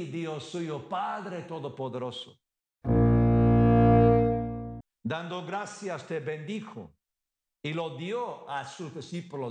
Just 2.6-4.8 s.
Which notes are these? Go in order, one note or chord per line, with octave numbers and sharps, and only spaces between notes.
A#1 A#3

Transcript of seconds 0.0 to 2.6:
Dios suyo, Padre Todopoderoso,